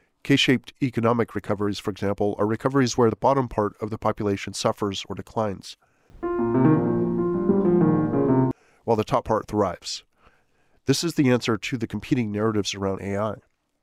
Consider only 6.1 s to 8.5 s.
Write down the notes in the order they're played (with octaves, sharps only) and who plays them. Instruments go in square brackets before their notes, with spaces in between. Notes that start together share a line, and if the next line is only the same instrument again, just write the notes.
[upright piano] F4
A#2
[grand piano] C3 [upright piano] A#3
[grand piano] D#3
[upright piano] A#1
[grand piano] F3
[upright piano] A#2
A#2
F4
G2
[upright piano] G#2 [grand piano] G3
[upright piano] G#2 [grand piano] F3
[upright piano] A#1 [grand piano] D#3
[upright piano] A#1
[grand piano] C#3 [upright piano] F4
[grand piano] C3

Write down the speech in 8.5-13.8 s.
while the top part thrives. This is the answer to the competing narratives around AI.